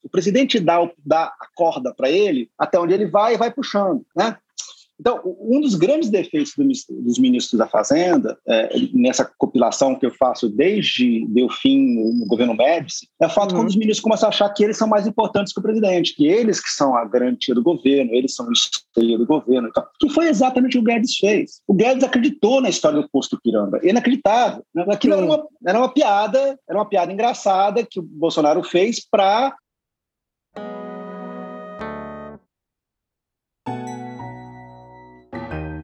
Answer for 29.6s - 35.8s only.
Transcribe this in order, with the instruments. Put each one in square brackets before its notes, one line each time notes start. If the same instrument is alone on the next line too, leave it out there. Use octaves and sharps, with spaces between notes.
[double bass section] F#3 B3 [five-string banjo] G#3 [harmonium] D#5
[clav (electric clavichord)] D2 A3
[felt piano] B2 A3 B3 [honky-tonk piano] F#5 G#5 A5
[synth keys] B6
[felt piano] B1 A#5
[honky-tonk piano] E2 A#2 B6 [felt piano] C#5 A5
[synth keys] D#2 D#3 [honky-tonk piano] G6 D#7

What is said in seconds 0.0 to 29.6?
O presidente dá, dá a corda para ele até onde ele vai e vai puxando. Né? Então, um dos grandes defeitos dos ministros da Fazenda, é, nessa compilação que eu faço desde Delfim no governo Médici, é o fato uhum. quando os ministros começam a achar que eles são mais importantes que o presidente, que eles que são a garantia do governo, eles são o esteio do governo, então, que foi exatamente o que o Guedes fez. O Guedes acreditou na história do posto Piranga, inacreditável. Né? Aquilo era uma, era uma piada, era uma piada engraçada que o Bolsonaro fez para